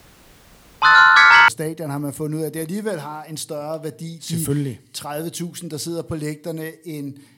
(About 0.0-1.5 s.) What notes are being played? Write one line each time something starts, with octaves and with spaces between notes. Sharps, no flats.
A5 C6 D#6 E6 F#6 A6
C6 F6
D6 F6 G#6 B6 C#7
A#5 C#6 G#6 B6 C#7 F#7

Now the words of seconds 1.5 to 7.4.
stadion, har man fundet ud af, at det alligevel har en større værdi, de 30.000, der sidder på lægterne, end,